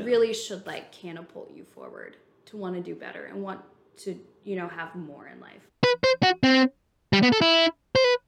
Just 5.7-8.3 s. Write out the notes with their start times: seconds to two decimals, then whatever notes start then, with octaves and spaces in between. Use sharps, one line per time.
5.84 B4
6.04 C5
6.23 F#4
6.43 C4
7.13 G3
7.23 B3
7.32 A4
7.41 E4
7.96 C5
8.04 B4